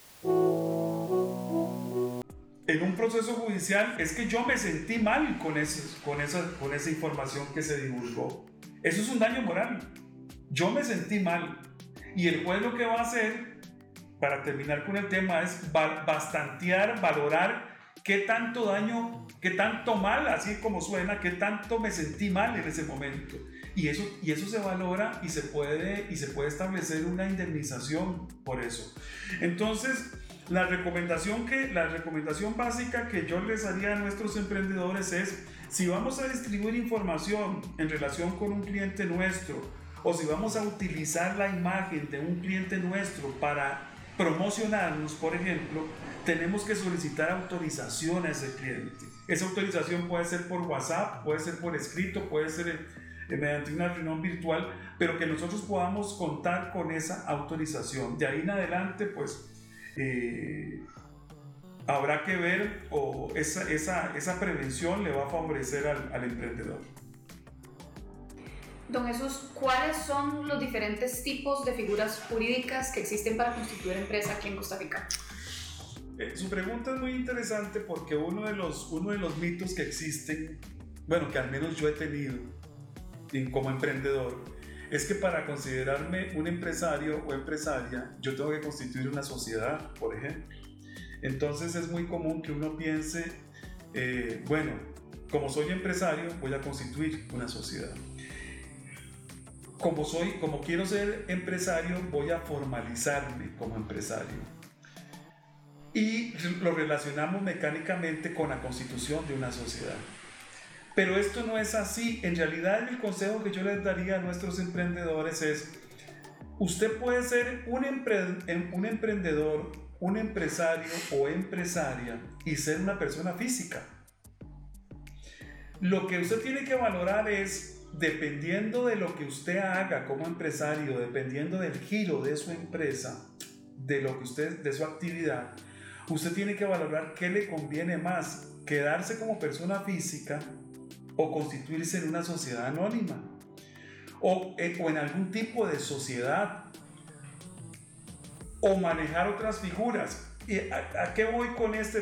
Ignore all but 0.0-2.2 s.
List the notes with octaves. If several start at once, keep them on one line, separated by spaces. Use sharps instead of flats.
A2 E3 F#4
B2 F#3 F#4
E4
B2 F#4